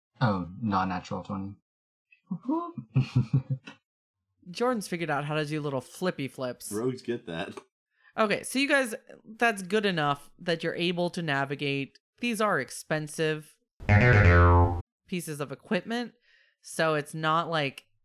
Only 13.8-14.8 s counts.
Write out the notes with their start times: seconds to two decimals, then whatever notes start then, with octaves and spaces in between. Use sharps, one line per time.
13.89 G#2
14.01 B2
14.12 G#2
14.24 F2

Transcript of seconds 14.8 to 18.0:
pieces of equipment, so it's not like